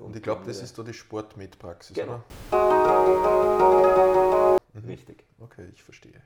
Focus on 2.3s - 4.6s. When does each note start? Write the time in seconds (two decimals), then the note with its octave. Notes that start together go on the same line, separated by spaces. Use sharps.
2.52 G#3 F#4
2.70 D#4
2.85 F#3 G#4 A#4
3.06 F#3
3.24 G#3
3.42 G#3
3.59 F#3 A#4
3.72 G#4
3.78 F#3
3.84 G#4
3.96 F#3 F#4
4.14 F#3
4.32 G#3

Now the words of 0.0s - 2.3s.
Und, und ich glaube, das ist da die Sportmed-Praxis, genau.